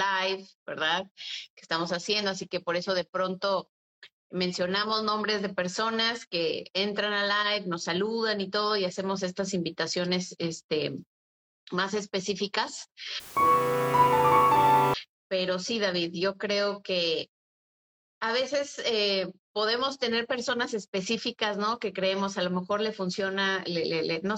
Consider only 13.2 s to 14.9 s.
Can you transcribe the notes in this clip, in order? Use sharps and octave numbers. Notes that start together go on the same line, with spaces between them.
C#3 E3 G3 B3 C#6
B5
A5
D6
C#6
C#3 G3 B3 D4 A5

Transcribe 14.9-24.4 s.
Pero sí, David, yo creo que a veces eh, podemos tener personas específicas, ¿no? Que creemos a lo mejor le funciona, le, le- le- no